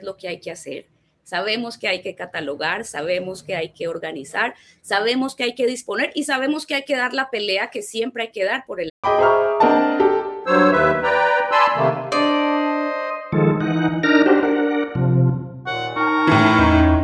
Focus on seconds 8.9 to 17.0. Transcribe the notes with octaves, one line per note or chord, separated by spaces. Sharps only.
G#4 D#5 G5 B5 D6
G#4 C5 E5 A#5 C#6 F6
C4 D4 A#4 D#5 F#5 A5
G4 A4
G2 F#3 C5 C#5 E6
D#2 D#3 B4 E5
B4 D5 G5 A#5
D5 G#5 A5 B5 C6 E6
C3 D#3 A3 A#3
D4 C5 D5 D#5
D#3 F3 G#3 A4
E3 D#4 F#5
D4 D#4 A#4 F6 A#6
D4 F#4 G4 C5
D4 A#4 F#5
C3 F3
D#2 A#2 F#5
D#4 A#4 G5 A5 C#6
A2 E3
E2 C#4 D#4 C#6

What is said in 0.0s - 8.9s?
lo que hay que hacer, sabemos que hay que catalogar, sabemos que hay que organizar, sabemos que hay que disponer y sabemos que hay que dar la pelea que siempre hay que dar por el